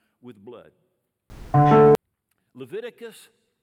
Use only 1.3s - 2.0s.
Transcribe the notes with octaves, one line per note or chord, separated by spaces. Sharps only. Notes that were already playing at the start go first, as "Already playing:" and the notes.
D3
A3 A4